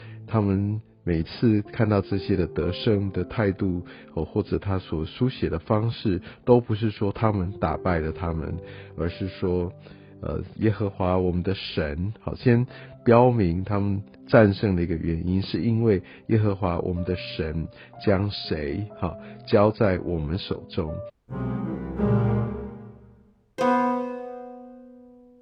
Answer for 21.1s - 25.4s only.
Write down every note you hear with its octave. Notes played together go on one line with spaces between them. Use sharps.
B1 C3 F#3 G#3
C2 E3
C#2 A#2 G3 G#3 A#3
B3 C5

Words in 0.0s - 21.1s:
他们。每次看到这些的得胜的态度，哦，或者他所书写的方式，都不是说他们打败了他们，而是说，呃，耶和华我们的神，好，先标明他们战胜的一个原因，是因为耶和华我们的神将谁，哈，交在我们手中，